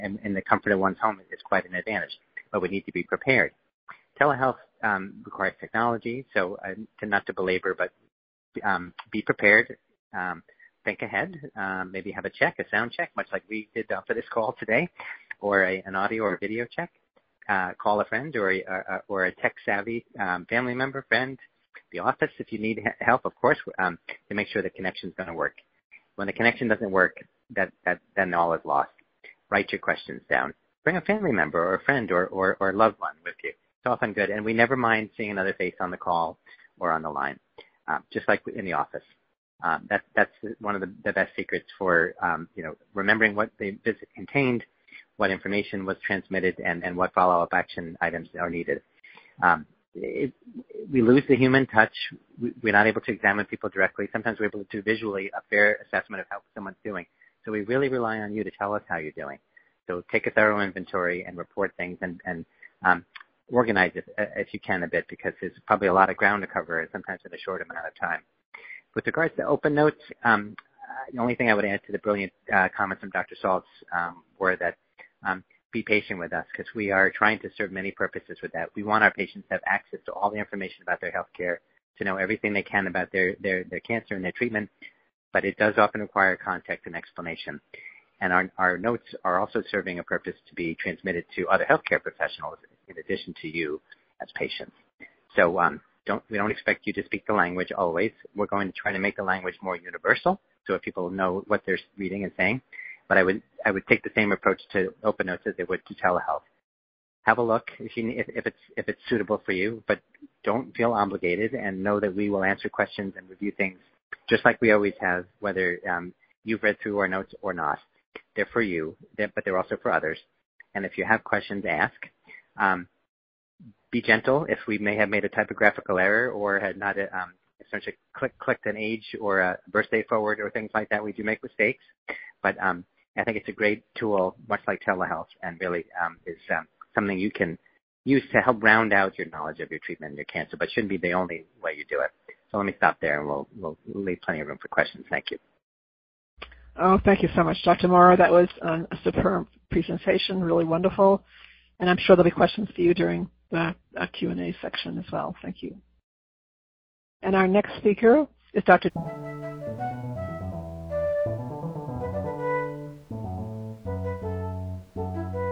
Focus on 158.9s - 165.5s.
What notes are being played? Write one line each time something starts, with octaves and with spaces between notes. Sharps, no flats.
E3
D3 E5
E5
E5
D5
A2
B2 F#5
B2
B2
F#2 E5
E2
F#2
E2
D5
A2
B2
D3
E3
D3
B2
E2
F#2 B4
F#2 D5
D3 B4
B4
A2
F#2
A2
F#2 B4
B4
F#2 A4
F#2 A4
E4
B4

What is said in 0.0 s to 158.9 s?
in the comfort of one's home is quite an advantage. But we need to be prepared. Telehealth um, requires technology, so uh, not to belabor, but um, be prepared. Um, think ahead. Maybe have a check, a sound check, much like we did for this call today, or an audio or video check. Uh, call a friend or a, or a tech savvy um, family member, friend, the office if you need help, of course, to make sure the connection is going to work. When the connection doesn't work, then all is lost. Write your questions down. Bring a family member or a friend or loved one with you. It's often good, and we never mind seeing another face on the call or on the line, um, just like in the office. Um, that, that's one of the, best secrets for um, you know remembering what the visit contained, what information was transmitted, and, what follow-up action items are needed. We lose the human touch. We, we're not able to examine people directly. Sometimes we're able to do visually a fair assessment of how someone's doing. So we really rely on you to tell us how you're doing. So take a thorough inventory and report things and, organize it uh, if you can a bit because there's probably a lot of ground to cover sometimes in a short amount of time. With regards to open notes, um, the only thing I would add to the brilliant uh, comments from Dr. Saltz um, were that um, be patient with us because we are trying to serve many purposes with that. We want our patients to have access to all the information about their health care, to know everything they can about their, their, their cancer and their treatment, but it does often require context and explanation. And our, notes are also serving a purpose to be transmitted to other healthcare professionals in addition to you as patients. So um, don't, we don't expect you to speak the language always. We're going to try to make the language more universal so people know what they're reading and saying. But I would, I would take the same approach to open notes as they would to telehealth. Have a look if it's suitable for you, but don't feel obligated and know that we will answer questions and review things just like we always have, whether um, you've read through our notes or not. They're for you, but they're also for others. And if you have questions, ask. Um, be gentle if we may have made a typographical error or had not um, essentially click, clicked an age or a birthday forward or things like that. We do make mistakes, but um, I think it's a great tool, much like telehealth, and really um, is um, something you can use to help round out your knowledge of your treatment and your cancer, but shouldn't be the only way you do it. So let me stop there, and we'll, we'll leave plenty of room for questions. Thank you. Oh, thank you so much, Dr. Mauro. That was um, a superb presentation, really wonderful. And I'm sure there'll be questions for you during the uh, Q&A section as well. Thank you. And our next speaker is Dr.